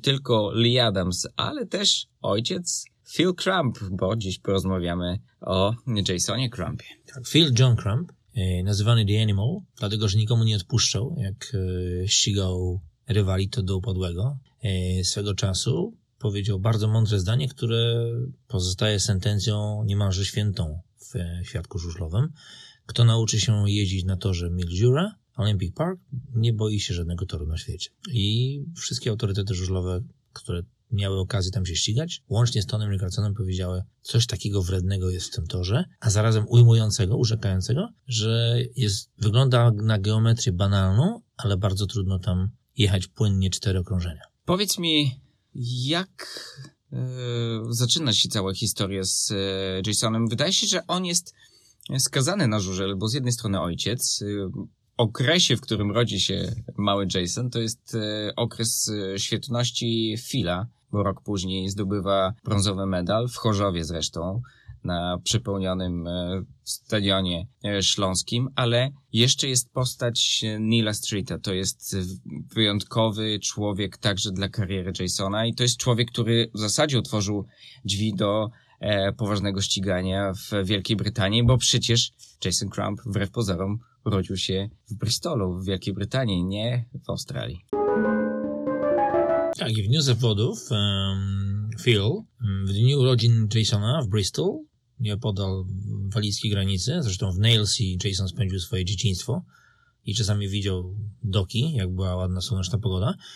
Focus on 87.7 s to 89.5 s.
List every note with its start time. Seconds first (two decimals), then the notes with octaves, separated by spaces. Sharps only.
87.73 D4 G#4
87.88 B4
87.96 A3
88.05 C5
88.20 D4
88.44 D4
88.67 D4 C5
88.83 D5
88.91 F4
88.98 G#5
89.10 D5
89.14 F4 E5
89.29 E5
89.38 D4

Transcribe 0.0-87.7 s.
tylko Lee Adams, ale też ojciec Phil Crump, bo dziś porozmawiamy o Jasonie Crumpie. Tak, Phil John Crump, e, nazywany The Animal, dlatego, że nikomu nie odpuszczał, jak ścigał rywali to do upadłego swego czasu powiedział bardzo mądre zdanie, które pozostaje sentencją niemalże świętą w świadku żużlowym. Kto nauczy się jeździć na torze Mildura, Olympic Park, nie boi się żadnego toru na świecie. I wszystkie autorytety żużlowe, które miały okazję tam się ścigać, łącznie z Tonem Rickardonem powiedziały, coś takiego wrednego jest w tym torze, a zarazem ujmującego, urzekającego, że jest, wygląda na geometrię banalną, ale bardzo trudno tam jechać płynnie cztery okrążenia. Powiedz mi, jak e, zaczyna się cała historia z e, Jasonem? Wydaje się, że on jest skazany na żużel, bo z jednej strony ojciec, e, okresie, w którym rodzi się mały Jason, to jest e, okres e, świetności Phila, bo rok później zdobywa brązowy medal, w Chorzowie zresztą, na przepełnionym e, stadionie e, śląskim, ale jeszcze jest postać Neila Streeta. To jest wyjątkowy człowiek także dla kariery Jasona i to jest człowiek, który w zasadzie otworzył drzwi do e, poważnego ścigania w Wielkiej Brytanii, bo przecież Jason Crump wbrew pozorom urodził się w Bristolu, w Wielkiej Brytanii, nie w Australii.